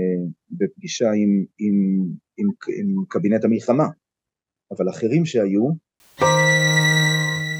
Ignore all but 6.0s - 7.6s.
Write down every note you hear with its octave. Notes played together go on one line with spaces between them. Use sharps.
D#3 C5 A#5 D6 B6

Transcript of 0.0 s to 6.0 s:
בפגישה עם, עם, עם, עם קבינט המלחמה, אבל אחרים שהיו,